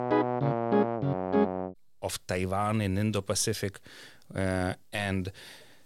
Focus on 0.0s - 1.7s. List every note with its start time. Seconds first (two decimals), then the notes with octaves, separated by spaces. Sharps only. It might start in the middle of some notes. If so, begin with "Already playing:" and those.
Already playing: B2
0.11 D#4 G#4 B4
0.41 A#2 C#3
0.72 G#3 C#4 G#4
1.02 F#2 C#3
1.33 G#3 C#4 G#4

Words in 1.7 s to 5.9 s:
of Taiwan in Indo-Pacific, uh, and